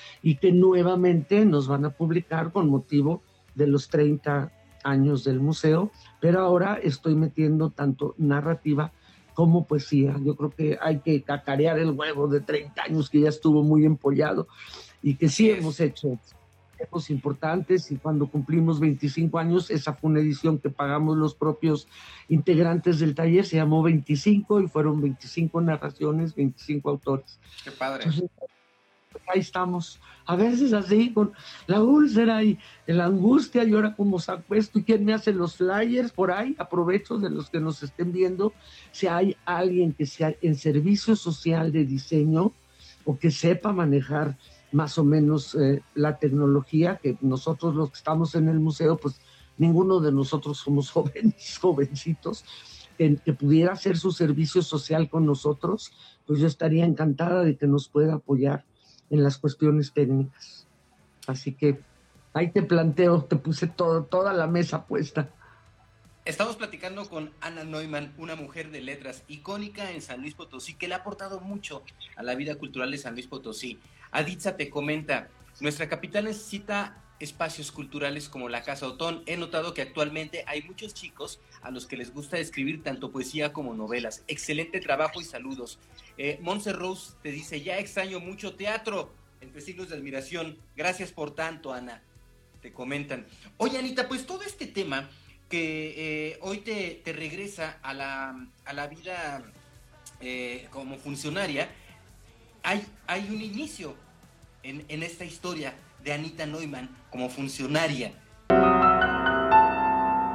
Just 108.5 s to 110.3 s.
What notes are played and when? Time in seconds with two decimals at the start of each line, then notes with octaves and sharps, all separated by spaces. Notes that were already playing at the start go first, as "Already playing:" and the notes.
Already playing: C2 C3 F#3 E5 F#5
108.63 D#6
108.82 E6
109.01 F#6
109.26 F#6
109.51 A5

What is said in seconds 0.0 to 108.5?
y que nuevamente nos van a publicar con motivo de los 30 años del museo, pero ahora estoy metiendo tanto narrativa como poesía. Yo creo que hay que cacarear el huevo de 30 años que ya estuvo muy empollado y que sí hemos hecho importantes y cuando cumplimos 25 años, esa fue una edición que pagamos los propios integrantes del taller, se llamó 25 y fueron 25 narraciones, 25 autores. Qué padre. ahí estamos, a veces así con la úlcera y la angustia y ahora como saco esto y quién me hace los flyers por ahí, aprovecho de los que nos estén viendo, si hay alguien que sea en servicio social de diseño o que sepa manejar más o menos eh, la tecnología, que nosotros los que estamos en el museo, pues ninguno de nosotros somos jóvenes, jovencitos, que, que pudiera hacer su servicio social con nosotros, pues yo estaría encantada de que nos pueda apoyar en las cuestiones técnicas. Así que ahí te planteo, te puse todo, toda la mesa puesta. Estamos platicando con Ana Neumann, una mujer de letras icónica en San Luis Potosí, que le ha aportado mucho a la vida cultural de San Luis Potosí. Aditza te comenta, nuestra capital necesita espacios culturales como la Casa Otón. He notado que actualmente hay muchos chicos a los que les gusta escribir tanto poesía como novelas. Excelente trabajo y saludos. Eh, Rose te dice, ya extraño mucho teatro, entre siglos de admiración. Gracias por tanto, Ana. Te comentan. Oye, Anita, pues todo este tema que eh, hoy te, regresa a la, a la vida eh, como funcionaria, hay, hay un inicio en, en, esta historia de Anita Neumann como funcionaria.